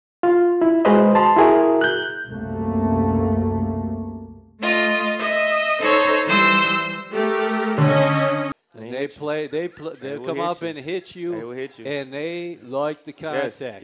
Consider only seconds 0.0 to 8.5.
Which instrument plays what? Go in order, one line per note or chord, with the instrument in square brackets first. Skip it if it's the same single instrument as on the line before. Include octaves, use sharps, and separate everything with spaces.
[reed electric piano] F4
E4
G#3 F#4 G#4 B4 C5 D#5
A5 C6
E4 F#4 G#4 A#4 E5
F#6 G6
[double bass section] C2 F#2 C3 A3 A#3
[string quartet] A3 F4 D#5
D#5 E5
D#4 A4 C5 C#5
E3 G3 C5 C6 E6
[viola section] A3 G4 A#4
[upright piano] D3 [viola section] C#4 D#5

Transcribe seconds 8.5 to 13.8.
and They play. They pl- they, will come up you. and hit you. They will hit you. and they like the Yes, contact.